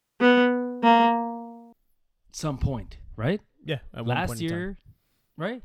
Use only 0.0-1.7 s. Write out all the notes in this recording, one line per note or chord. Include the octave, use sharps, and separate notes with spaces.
B3
A#3